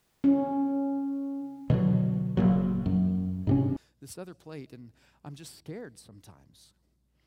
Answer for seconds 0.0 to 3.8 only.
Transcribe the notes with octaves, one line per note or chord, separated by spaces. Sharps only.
C#4
B2 D3 E3 F#3
F#1 B1 A#2 F#3
F#2
G#2 C3 C#4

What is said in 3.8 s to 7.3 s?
this other plate. And I'm just scared sometimes